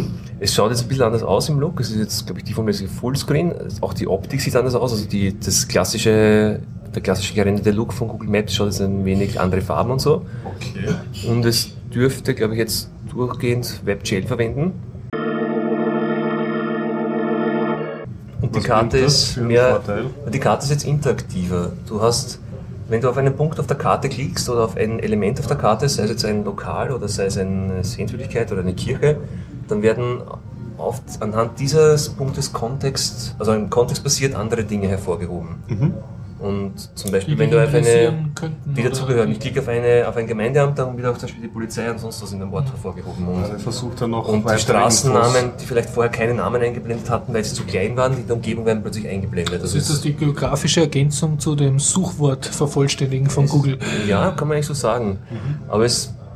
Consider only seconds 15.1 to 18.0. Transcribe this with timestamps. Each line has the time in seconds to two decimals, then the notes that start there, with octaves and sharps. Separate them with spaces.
15.13 D#3 A3 A#3 F4 A4 D#5
17.78 C#5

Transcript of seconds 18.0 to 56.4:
Und die Karte ist mehr. Die Karte ist jetzt interaktiver. Du hast, wenn du auf einen Punkt auf der Karte klickst oder auf ein Element auf der Karte, sei es jetzt ein Lokal oder sei es eine Sehenswürdigkeit oder eine Kirche, dann werden oft anhand dieses Punktes Kontext, also im Kontext basiert andere Dinge hervorgehoben. Mhm. Und zum Beispiel, Die wenn du auf eine, könnten, die dazugehören, ich klicke auf, eine, auf ein Gemeindeamt, dann wird auch zum Beispiel die Polizei und sonst was in dem Wort hervorgehoben. Und Also versucht er noch und die Straßennamen, die vielleicht vorher keine Namen eingeblendet hatten, weil sie zu klein waren, die in der Umgebung werden plötzlich eingeblendet. Das ist das die geografische Ergänzung zu dem Suchwort vervollständigen von Google. Ja, kann man eigentlich so sagen. Aber es